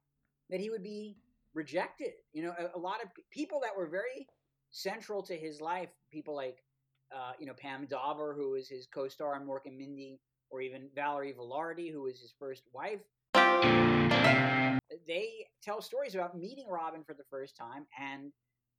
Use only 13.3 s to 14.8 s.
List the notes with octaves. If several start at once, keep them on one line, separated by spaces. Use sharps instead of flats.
C4 F4 G4
A#2 D3
A#3 C4 D4
C3 E5 F5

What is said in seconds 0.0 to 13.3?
that he would be rejected. You know, a, a lot of people that were very central to his life, people like uh, you know, Pam Dawber, who is his co-star on Mork and Mindy, or even Valerie Velarde, who is his first wife.